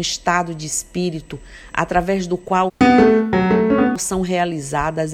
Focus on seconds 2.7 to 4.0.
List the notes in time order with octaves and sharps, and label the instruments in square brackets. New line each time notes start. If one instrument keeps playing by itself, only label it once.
[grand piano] B3
A3
F#3
A3
C#4
B3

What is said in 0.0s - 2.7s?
estado de espírito através do qual